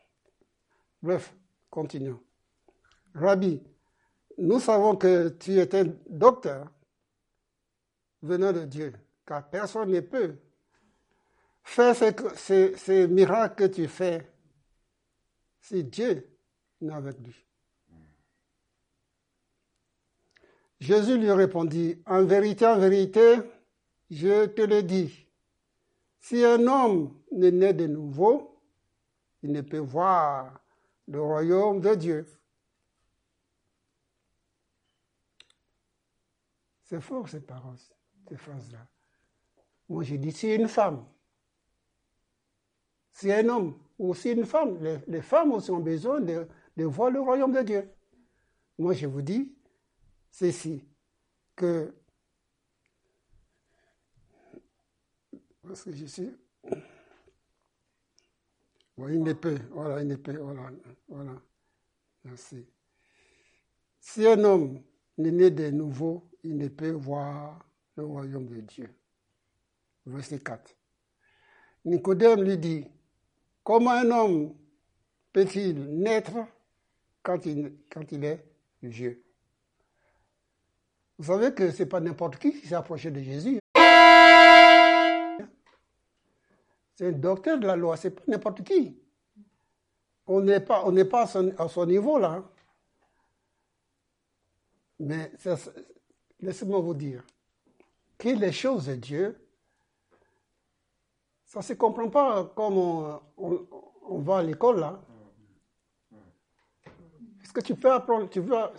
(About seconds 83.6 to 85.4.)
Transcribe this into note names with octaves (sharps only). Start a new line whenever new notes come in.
E4 F5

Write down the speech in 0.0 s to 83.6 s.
Bref, continuons. Rabbi, nous savons que tu es un docteur venant de Dieu, car personne ne peut faire ces, miracles que tu fais si Dieu n'est avec lui. Jésus lui répondit, En vérité, en vérité, je te le dis, si un homme n'est né de nouveau, il ne peut voir le royaume de Dieu. C'est fort ces paroles, ces phrases-là. Moi j'ai dit, si une femme, si un homme ou si une femme, les, femmes aussi ont besoin de, voir le royaume de Dieu. Moi je vous dis ceci, que parce que je suis une épée, voilà, une épée, voilà, voilà. Merci. Si un homme n'est né de nouveau, il ne peut voir le royaume de Dieu. Verset 4. Nicodème lui dit, comment un homme peut-il naître quand il, quand il est vieux? Vous savez que ce n'est pas n'importe qui qui s'est approché de Jésus.